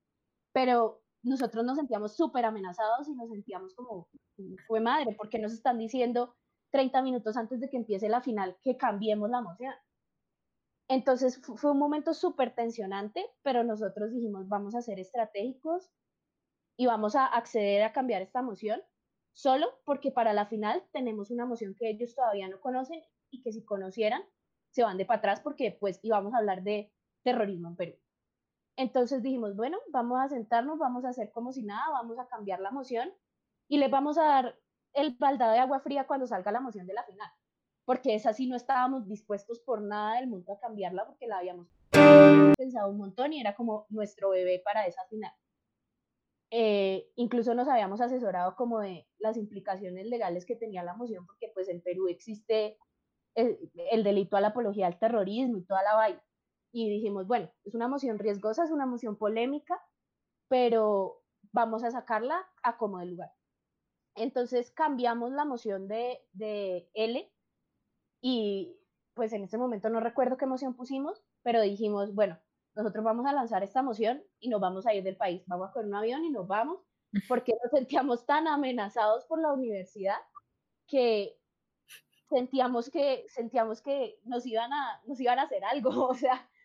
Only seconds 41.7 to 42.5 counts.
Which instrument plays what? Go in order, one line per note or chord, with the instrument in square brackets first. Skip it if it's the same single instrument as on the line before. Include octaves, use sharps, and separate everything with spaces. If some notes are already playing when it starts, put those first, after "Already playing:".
[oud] D#3 G3 [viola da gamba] D4